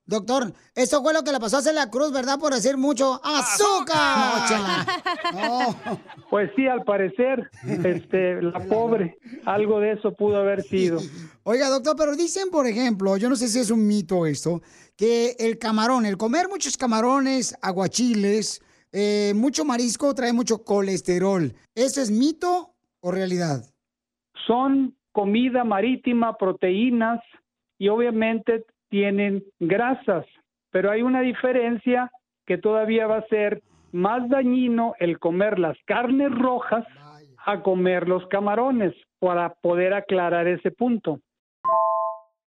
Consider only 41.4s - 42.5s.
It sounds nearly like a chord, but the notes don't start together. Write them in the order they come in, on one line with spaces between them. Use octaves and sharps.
C6 E5 A5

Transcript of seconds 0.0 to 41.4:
Doctor, eso fue lo que le pasó a Celia Cruz, ¿verdad? Por decir mucho azúcar. No. Pues sí, al parecer, este, la pobre, algo de eso pudo haber sido. Oiga, doctor, pero dicen, por ejemplo, yo no sé si es un mito esto, que el camarón, el comer muchos camarones, aguachiles, eh, mucho marisco trae mucho colesterol. ¿Eso es mito o realidad? Son comida marítima, proteínas y obviamente tienen grasas, pero hay una diferencia que todavía va a ser más dañino el comer las carnes rojas a comer los camarones, para poder aclarar ese punto.